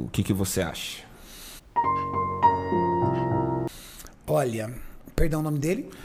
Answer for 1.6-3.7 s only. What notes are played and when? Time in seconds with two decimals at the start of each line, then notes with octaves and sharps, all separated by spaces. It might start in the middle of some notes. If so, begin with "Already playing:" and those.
1.76 A#5
1.83 F#1 C6
2.13 F#2 C6
2.43 F#2 A#5
2.72 F3
3.01 C2
3.31 C2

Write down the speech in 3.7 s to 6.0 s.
Olha, perdão o nome dele?